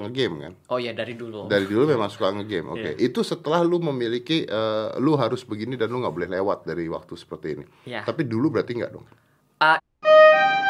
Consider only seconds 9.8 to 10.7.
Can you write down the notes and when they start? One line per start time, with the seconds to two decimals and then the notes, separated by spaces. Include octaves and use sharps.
10.05 D#5
10.34 G5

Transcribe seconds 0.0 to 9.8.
ngegame kan? Oh ya dari dulu. Dari dulu memang suka ngegame. Oke, Iya. itu setelah lu memiliki eh, lu harus begini dan lu nggak boleh lewat dari waktu seperti ini. Ya. Tapi dulu berarti nggak dong. Ah